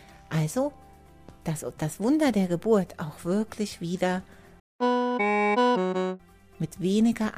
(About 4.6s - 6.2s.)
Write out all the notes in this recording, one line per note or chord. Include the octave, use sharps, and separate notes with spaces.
B3
G#3
B3
F#3
F#3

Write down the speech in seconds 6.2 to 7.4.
mit weniger